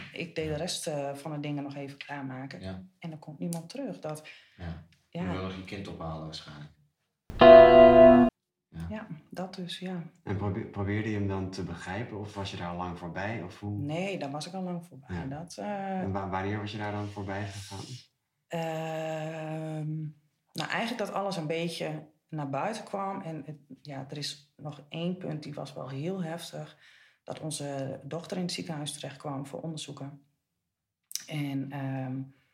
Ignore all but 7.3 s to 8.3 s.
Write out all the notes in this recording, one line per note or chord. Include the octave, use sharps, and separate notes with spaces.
B2 B3 F4 E5